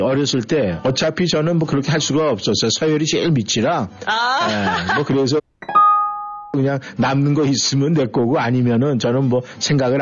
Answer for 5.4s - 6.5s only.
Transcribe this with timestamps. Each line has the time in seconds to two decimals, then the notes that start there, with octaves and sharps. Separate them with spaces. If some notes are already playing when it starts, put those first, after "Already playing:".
5.62 B6
5.69 G#5
5.75 D#6